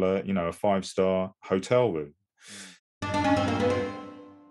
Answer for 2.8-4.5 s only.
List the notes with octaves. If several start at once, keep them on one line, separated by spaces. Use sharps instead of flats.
D4
D4
C#4
C4
A#3
B3
C4